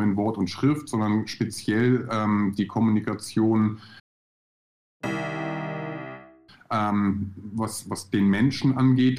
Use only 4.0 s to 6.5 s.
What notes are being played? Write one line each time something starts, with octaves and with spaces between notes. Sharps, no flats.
C2 D#3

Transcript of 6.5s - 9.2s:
ähm, was, was den Menschen angeht.